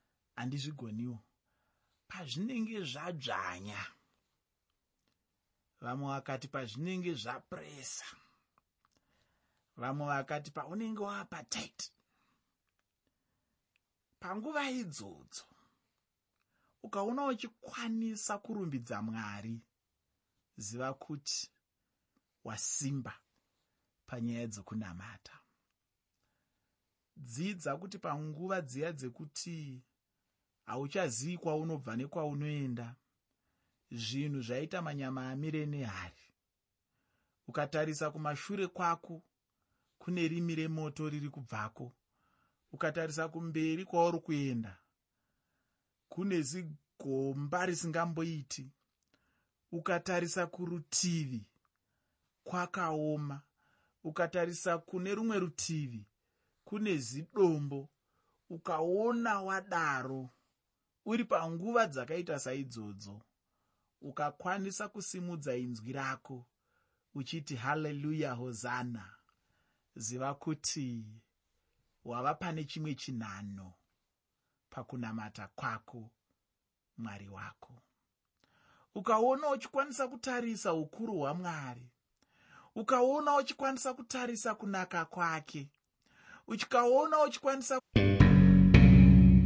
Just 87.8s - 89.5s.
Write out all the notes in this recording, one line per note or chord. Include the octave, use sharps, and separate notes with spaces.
G2
F#1 F#2
C2 F#2 A#2 C#3